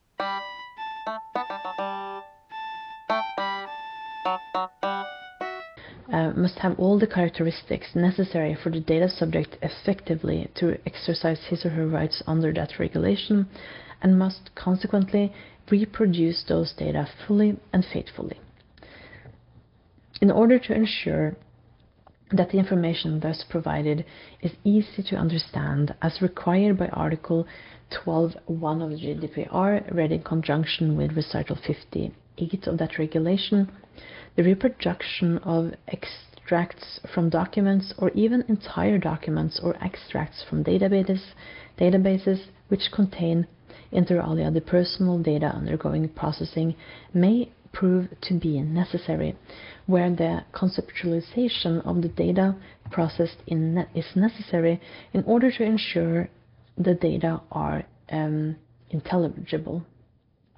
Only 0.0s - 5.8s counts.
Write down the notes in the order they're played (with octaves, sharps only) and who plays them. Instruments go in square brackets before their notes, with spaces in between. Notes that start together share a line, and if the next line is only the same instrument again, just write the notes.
[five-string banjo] G3 [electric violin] B5
[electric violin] A5
[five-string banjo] A3
[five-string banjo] B3 [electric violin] A5
[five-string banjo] G3
F#3
G3
[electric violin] A5
[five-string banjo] A3 [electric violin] G5
[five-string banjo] G3 [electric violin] B5
[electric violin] A5
[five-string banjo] F#3
F#3
[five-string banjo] G3 [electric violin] F#5
[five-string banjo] F#4 [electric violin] E5